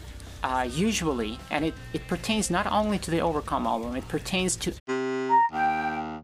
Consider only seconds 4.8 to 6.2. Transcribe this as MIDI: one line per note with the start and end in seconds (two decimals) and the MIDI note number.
4.88 5.35 48
5.29 5.44 82
5.52 6.16 39
5.52 5.96 79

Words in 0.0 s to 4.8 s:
Uh, usually, and it, it pertains not only to the Overcome album, it pertains to